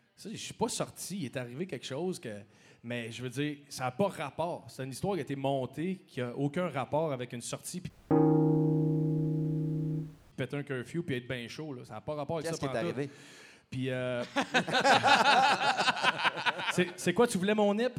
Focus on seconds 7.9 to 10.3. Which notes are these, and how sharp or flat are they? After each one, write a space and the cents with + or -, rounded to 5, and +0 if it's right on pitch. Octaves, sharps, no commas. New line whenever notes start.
D#3 +0 C#4 +5 E4 +45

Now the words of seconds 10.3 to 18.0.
péter un curfew, puis être bien chaud. Là. Ça n'a pas rapport avec Qu'est-ce ça. qui est pantoute. arrivé? Puis. euh, c'est- C'est quoi, tu voulais mon nip?